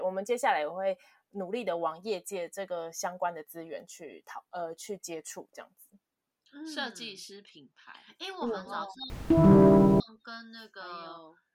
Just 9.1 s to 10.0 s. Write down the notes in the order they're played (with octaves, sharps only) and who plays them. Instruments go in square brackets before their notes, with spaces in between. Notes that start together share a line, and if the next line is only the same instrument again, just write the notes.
[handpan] E4
D#3
G3
C#3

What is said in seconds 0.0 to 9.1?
我们接下来也会。努力的往业界这个相关的资源去讨呃去接触这样子，设计师品牌，哎，我们早上